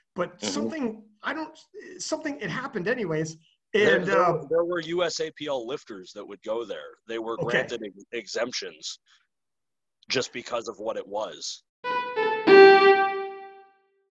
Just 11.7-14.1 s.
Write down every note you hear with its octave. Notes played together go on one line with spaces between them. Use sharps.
B4
A4
G4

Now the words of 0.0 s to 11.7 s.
But mm-hmm. something I don't something it happened anyways. And there, there, uh, there, were USAPL lifters that would go there. They were granted okay. exemptions just because of what it was.